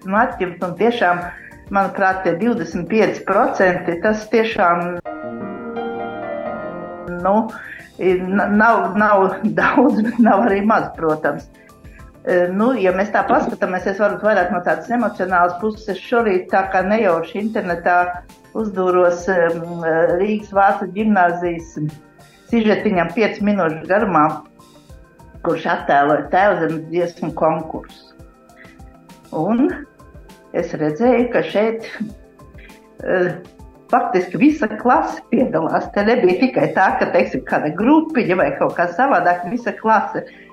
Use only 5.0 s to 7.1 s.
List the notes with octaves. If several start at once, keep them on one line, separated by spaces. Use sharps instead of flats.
D#4 D#5 F5
A#2
G3
A#3
A#3 F5 G5
A#2
D#5 F5
D#4
D5 E5
D#4
F1 D#5 F5
F3
F3